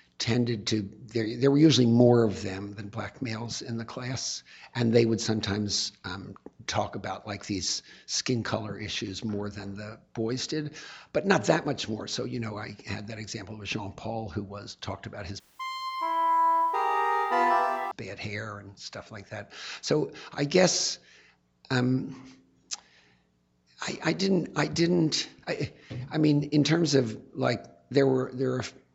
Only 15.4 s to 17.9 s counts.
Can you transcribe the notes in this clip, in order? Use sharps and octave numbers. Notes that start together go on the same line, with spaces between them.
C6
E4
G4 G#4 A#4
B3 F4 A5 B5
G4 E5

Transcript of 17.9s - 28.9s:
bad hair and stuff like that. So I guess. Um, I, I didn't I didn't I, I mean in terms of like there were there were